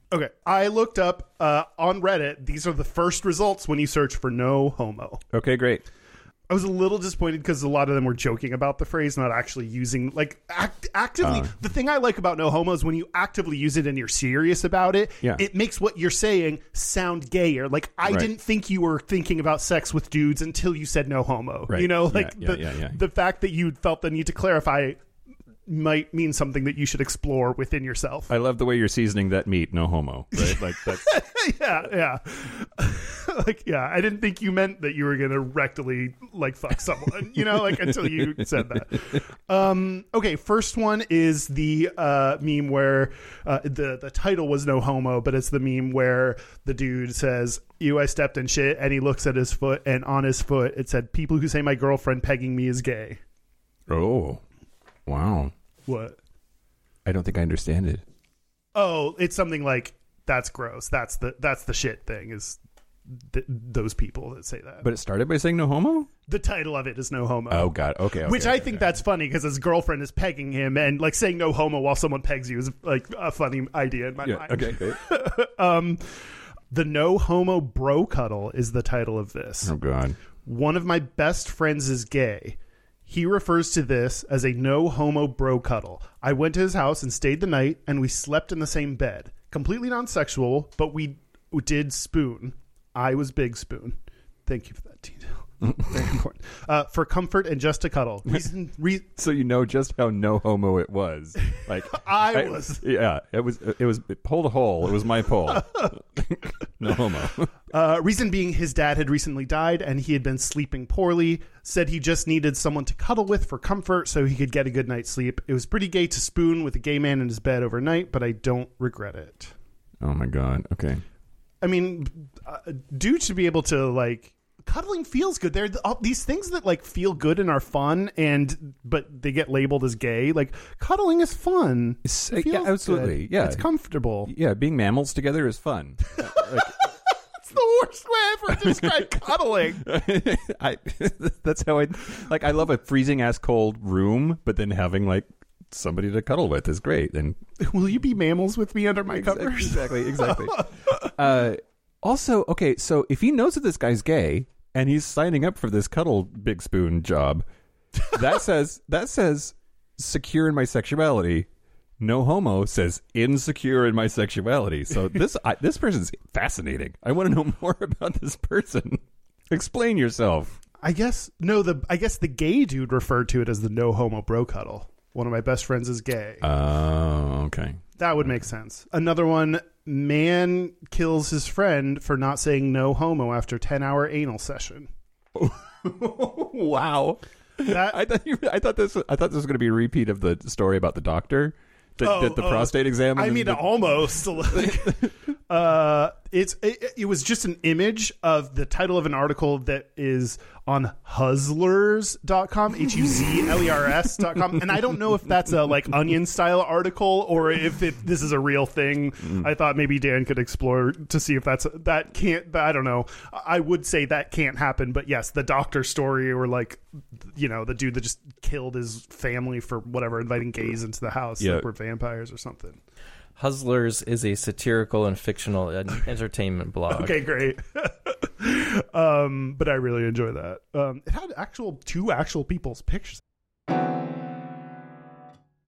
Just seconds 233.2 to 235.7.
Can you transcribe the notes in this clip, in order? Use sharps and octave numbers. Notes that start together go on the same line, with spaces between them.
D3 E3 F#3 B3 C4 F#4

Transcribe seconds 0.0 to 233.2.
Okay. I looked up uh, on Reddit. These are the first results when you search for no homo. Okay, great. I was a little disappointed because a lot of them were joking about the phrase, not actually using like act, actively. Uh. the thing I like about no homo is when you actively use it and you're serious about it. Yeah. it makes what you're saying sound gayer. Like I Right. didn't think you were thinking about sex with dudes until you said no homo. Right. You know, like yeah, the yeah, yeah. the fact that you felt the need to clarify might mean something that you should explore within yourself. I love the way you're seasoning that meat. No homo. Right? Like that's yeah, yeah. like, yeah, I didn't think you meant that you were gonna rectally like fuck someone, you know, like until you said that. Um, okay, first one is the uh, meme where uh, the the title was no homo, but it's the meme where the dude says, "You, I stepped in shit," and he looks at his foot, and on his foot it said, "People who say my girlfriend pegging me is gay." oh, wow. What? I don't think I understand it. Oh, it's something like that's gross. That's the that's the shit thing is. Th- those people that say that, But it started by saying no homo. the title of it is no homo. Oh God. Okay. okay Which I okay, think okay. that's funny because his girlfriend is pegging him, and like saying no homo while someone pegs you is like a funny idea in my Yeah. mind. Okay. okay. Um, the no homo bro cuddle is the title of this. oh God. One of my best friends is gay. He refers to this as a no homo bro cuddle. I went to his house and stayed the night, and we slept in the same bed. Completely non sexual, but we did spoon. I was big spoon. Thank you for that detail. Very important. Uh, for comfort and just to cuddle. Reason, re- So you know just how no homo it was. Like I was. Yeah. It was. It was. It pulled a hole. It was my pull. no homo. Uh, reason being, his dad had recently died and he had been sleeping poorly. Said he just needed someone to cuddle with for comfort so he could get a good night's sleep. It was pretty gay to spoon with a gay man in his bed overnight, but I don't regret it. Oh my God. Okay. I mean, uh, dudes should be able to like cuddling feels good. There, all these things that like feel good and are fun, and but they get labeled as gay. Like cuddling is fun. It yeah, absolutely. good. Yeah. it's comfortable. Yeah. Being mammals together is fun. It's the worst way ever to describe cuddling. I. That's how I. Like. I love a freezing ass cold room, but then having like somebody to cuddle with is great. And Will you be mammals with me under my covers? Exactly, exactly. uh, also, okay, so if he knows that this guy's gay and he's signing up for this cuddle big spoon job, that says that says secure in my sexuality. No homo says insecure in my sexuality. So this I, this person's fascinating. I want to know more about this person. Explain yourself. I guess no. The I guess the gay dude referred to it as the no homo bro cuddle. One of my best friends is gay. Oh, okay. that would make sense. Another one: man kills his friend for not saying no homo after ten hour anal session. Wow. That I thought you, I thought this I thought this was going to be a repeat of the story about the doctor that Oh, the oh. prostate exam. I mean, the- almost. Like, uh, it's it, it was just an image of the title of an article that is on Huzlers.com, H U Z L E R S.com. And I don't know if that's a like onion style article or if it, this is a real thing. Mm. I thought maybe Dan could explore to see if that's that can't. I don't know. I would say that can't happen, but yes, the doctor story or like you know the dude that just killed his family for whatever inviting gays into the house Yeah. like we're vampires or something. Huzlers is a satirical and fictional entertainment blog. Okay, great. um, but I really enjoy that. Um, it had actual two actual people's pictures.